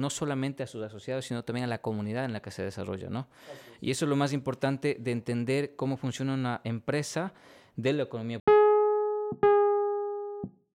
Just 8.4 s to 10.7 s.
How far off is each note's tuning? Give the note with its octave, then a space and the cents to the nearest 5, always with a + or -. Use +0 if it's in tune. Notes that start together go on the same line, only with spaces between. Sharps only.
G#4 +20
G#4 -25